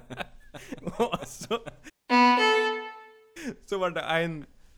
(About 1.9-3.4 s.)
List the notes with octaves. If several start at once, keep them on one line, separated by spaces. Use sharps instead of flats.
B3
A4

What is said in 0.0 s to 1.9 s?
och så